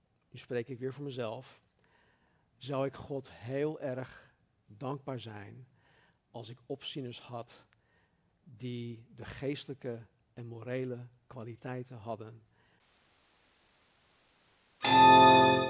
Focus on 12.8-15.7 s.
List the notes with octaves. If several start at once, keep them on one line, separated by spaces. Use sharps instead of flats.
F2 A2 C3 A5 D#6 A6